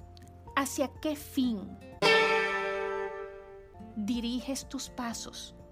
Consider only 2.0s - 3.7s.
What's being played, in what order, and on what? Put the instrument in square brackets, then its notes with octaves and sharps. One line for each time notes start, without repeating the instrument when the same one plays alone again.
[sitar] G3 A4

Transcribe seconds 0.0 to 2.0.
¿Hacia qué fin